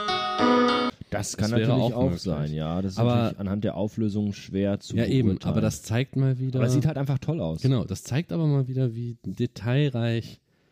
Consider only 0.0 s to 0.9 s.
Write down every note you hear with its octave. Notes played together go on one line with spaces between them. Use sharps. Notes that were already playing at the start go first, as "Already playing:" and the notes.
Already playing: G#3
F#4
G#2 B3
C#4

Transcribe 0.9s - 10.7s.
Das kann Das wäre natürlich auch auch, sein, ja. Das ist Aber- natürlich anhand der Auflösung schwer zu Ja, eben, beurteilen. aber das zeigt mal wieder. aber das sieht halt einfach toll aus. Genau, das zeigt aber mal wieder, wie detailreich